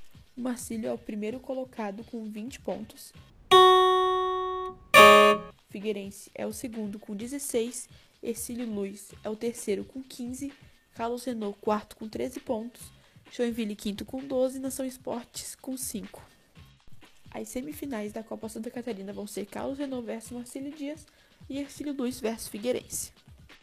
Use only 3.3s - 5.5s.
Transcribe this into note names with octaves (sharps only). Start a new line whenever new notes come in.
F#4
G#3 D#4 C#5 D5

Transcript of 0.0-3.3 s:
Marcílio é o primeiro colocado com 20 pontos.